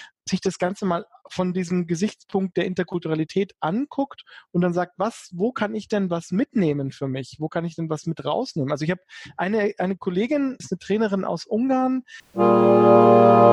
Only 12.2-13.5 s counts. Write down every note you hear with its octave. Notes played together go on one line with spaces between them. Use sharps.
A#2 G3 A#3 F4 G#4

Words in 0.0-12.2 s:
sich das Ganze mal von diesem Gesichtspunkt der Interkulturalität anguckt und dann sagt, was, wo kann ich denn was mitnehmen für mich? Wo kann ich denn was mit rausnehmen? Also ich habe eine, eine Kollegin, ist eine Trainerin aus Ungarn,